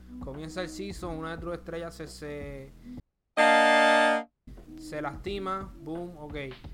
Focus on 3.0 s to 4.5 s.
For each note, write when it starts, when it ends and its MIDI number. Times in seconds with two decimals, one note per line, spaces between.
3.38 4.17 58
3.38 4.17 62
3.38 4.17 75
3.38 4.17 77
3.38 4.17 78
3.38 4.17 81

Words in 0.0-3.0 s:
comienza el season, una de tus estrellas se, se,